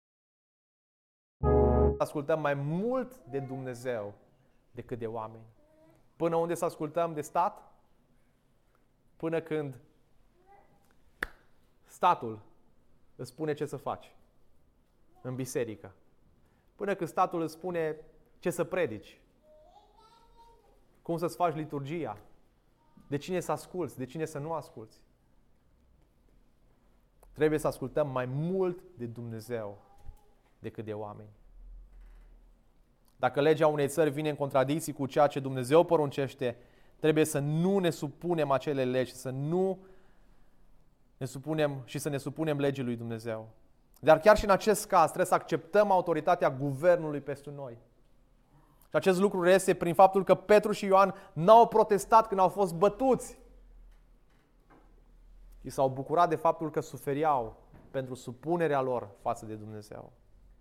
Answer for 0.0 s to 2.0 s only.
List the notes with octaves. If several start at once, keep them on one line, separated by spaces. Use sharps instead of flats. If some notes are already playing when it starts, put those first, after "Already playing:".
D2 B2 G#4